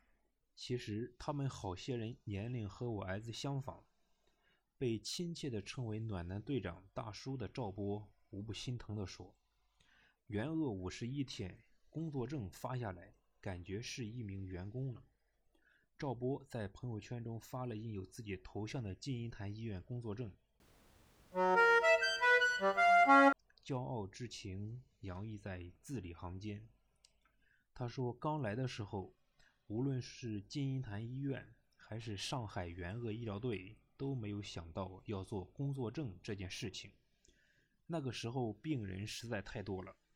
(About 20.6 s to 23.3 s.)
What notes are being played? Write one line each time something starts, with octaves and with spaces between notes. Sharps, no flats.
F#3
A#4
E5
G6
B4
F#6
G3
F5
C#4